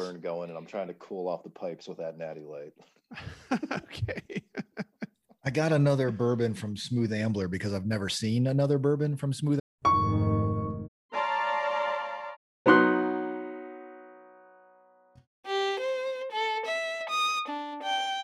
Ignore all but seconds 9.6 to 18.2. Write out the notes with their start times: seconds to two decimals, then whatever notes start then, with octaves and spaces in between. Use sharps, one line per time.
9.85 F1 G#2 D#3 C#6
11.13 C#5 D5 F5 A5 A#5 C6
12.66 F#3 B3 D#4 C6 F#6
15.46 G4
15.80 C5
16.32 A4
16.66 E5
17.10 D#6
17.48 D4
17.83 G5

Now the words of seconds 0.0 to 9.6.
burn going, and I'm trying to cool off the pipes with that natty light. okay. I got another bourbon from Smooth Ambler because I've never seen another bourbon from Smooth